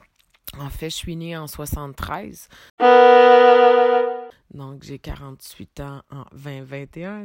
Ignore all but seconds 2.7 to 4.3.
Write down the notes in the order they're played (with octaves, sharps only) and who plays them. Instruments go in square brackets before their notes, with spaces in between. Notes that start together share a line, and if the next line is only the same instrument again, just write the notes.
[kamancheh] B3 A#4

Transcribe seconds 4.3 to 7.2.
donc j'ai 48 ans en 2021.